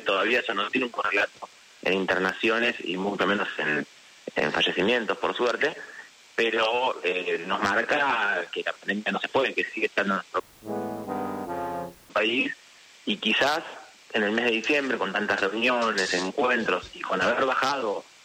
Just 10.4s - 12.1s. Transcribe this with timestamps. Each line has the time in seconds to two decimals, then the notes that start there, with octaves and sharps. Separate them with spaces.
10.64 A2 E3 G#3 B3
11.05 G2 D#3 G#3 B3
11.46 F2 C#3 F3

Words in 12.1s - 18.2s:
país y quizás en el mes de diciembre con tantas reuniones, encuentros y con haber bajado,